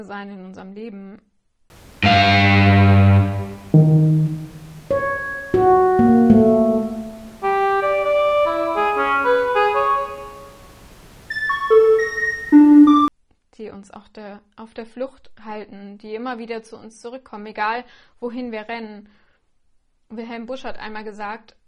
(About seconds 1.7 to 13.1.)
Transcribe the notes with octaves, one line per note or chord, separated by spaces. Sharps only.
G2 F5
D#3
C#5
F#4
A#3
A3
G4
D5
D5
E4
G#4
C#4
B4
G#4
C#5
A6
C#6
A4
A#6
D4
D6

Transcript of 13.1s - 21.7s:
die uns auch der, auf der Flucht halten, die immer wieder zu uns zurückkommen, egal wohin wir rennen. Wilhelm Busch hat einmal gesagt,